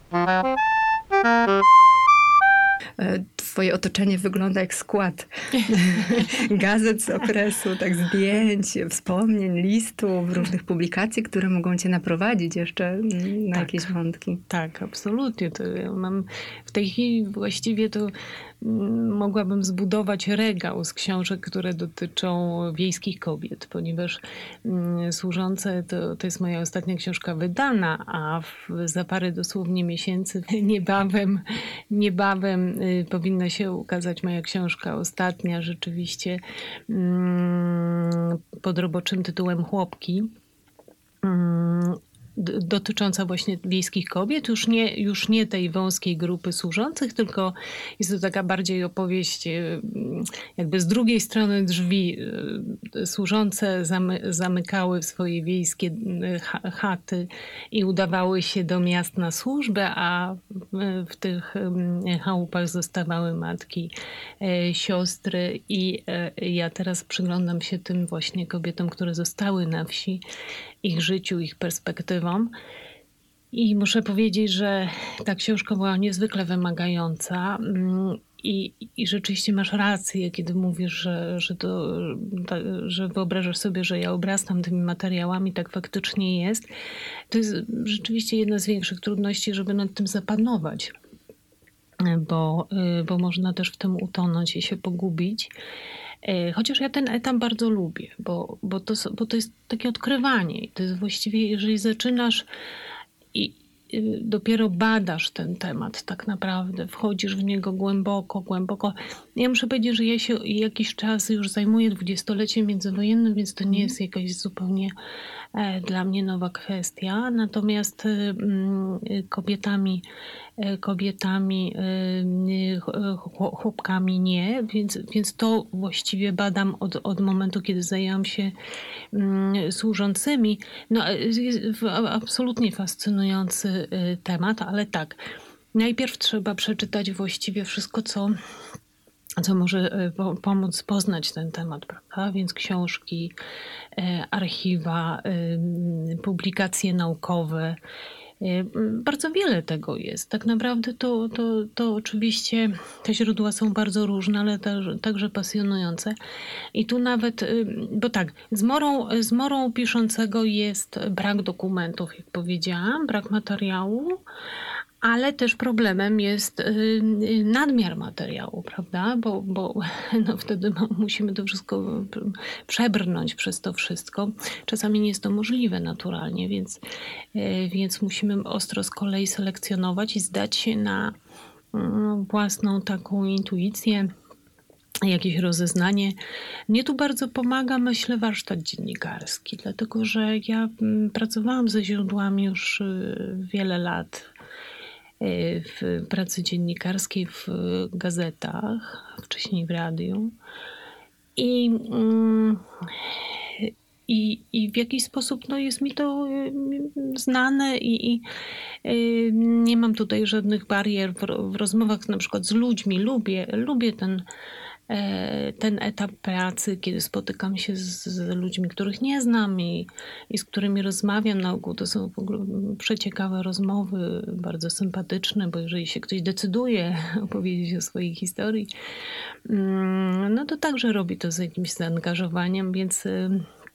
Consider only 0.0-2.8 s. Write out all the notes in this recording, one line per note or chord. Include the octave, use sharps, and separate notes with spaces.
F3
F#3
C4
A5
G4
A#3
G3
C6
D6
G5